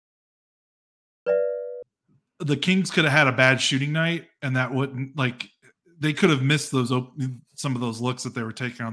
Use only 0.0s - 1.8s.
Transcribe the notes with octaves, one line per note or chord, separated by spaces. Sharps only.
B4 D5 E5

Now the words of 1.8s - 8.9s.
the Kings could have had a bad shooting night, and that wouldn't like." They could have missed those open, some of those looks that they were taking on